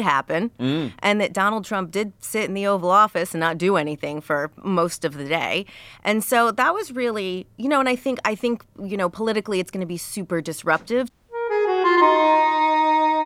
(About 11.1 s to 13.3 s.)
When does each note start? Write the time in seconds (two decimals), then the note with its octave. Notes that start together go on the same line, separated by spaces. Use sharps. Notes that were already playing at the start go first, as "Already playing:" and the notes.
11.32 A#4
11.49 G#4
11.67 F#4
11.84 F4
11.97 F4
12.02 D#4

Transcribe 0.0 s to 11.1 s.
happen Mm. and that Donald Trump did sit in the Oval Office and not do anything for most of the day. And so that was really, you know, and I think I think, you know, politically it's going to be super disruptive